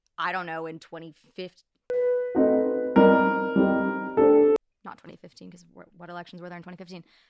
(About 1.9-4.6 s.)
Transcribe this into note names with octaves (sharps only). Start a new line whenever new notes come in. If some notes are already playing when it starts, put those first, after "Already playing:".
Already playing: B4
A3 C4 D#4 F#4
G3 C4 D#4 G4 A#4
G3 C4 D#4 G4
A3 D4 G4 A4 C5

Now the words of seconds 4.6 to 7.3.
not 2015 because what elections were there in 2015